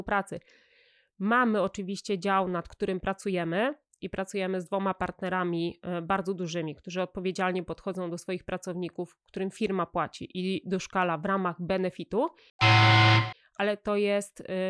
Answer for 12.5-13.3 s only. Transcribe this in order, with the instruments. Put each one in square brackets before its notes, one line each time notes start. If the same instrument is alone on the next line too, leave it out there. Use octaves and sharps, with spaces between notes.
[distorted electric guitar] C#2 C3 [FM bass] A2 [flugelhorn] F#5 [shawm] C6